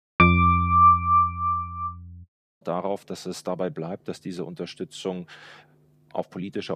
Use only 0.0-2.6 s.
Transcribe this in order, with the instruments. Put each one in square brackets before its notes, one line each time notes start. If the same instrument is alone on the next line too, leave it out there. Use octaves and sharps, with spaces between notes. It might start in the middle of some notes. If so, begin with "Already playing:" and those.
[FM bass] F2 [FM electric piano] D6